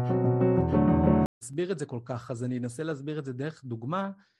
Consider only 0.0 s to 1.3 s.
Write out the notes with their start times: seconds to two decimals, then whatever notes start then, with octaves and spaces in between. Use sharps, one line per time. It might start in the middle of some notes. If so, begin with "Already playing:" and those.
Already playing: B2
0.09 F#3 C4 F#4
0.24 B2
0.40 F#3 C4 F#4
0.56 E2
0.72 D3 F#3 A3
0.88 E2
1.03 D3 F#3 A3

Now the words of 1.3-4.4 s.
להסביר את זה כל כך, אז אני אנסה להסביר את זה דרך דוגמה,